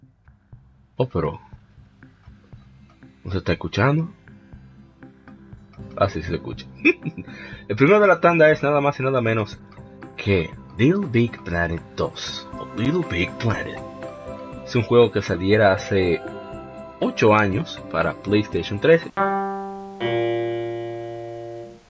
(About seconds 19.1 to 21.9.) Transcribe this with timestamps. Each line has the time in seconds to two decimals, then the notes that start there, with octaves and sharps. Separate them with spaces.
19.17 G3
20.01 A#2